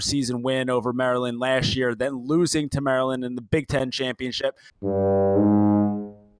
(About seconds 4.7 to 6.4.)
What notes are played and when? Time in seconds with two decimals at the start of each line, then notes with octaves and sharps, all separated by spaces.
4.83 G2
5.35 G#2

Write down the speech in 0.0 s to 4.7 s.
season win over Maryland last year, then losing to Maryland in the Big Ten championship,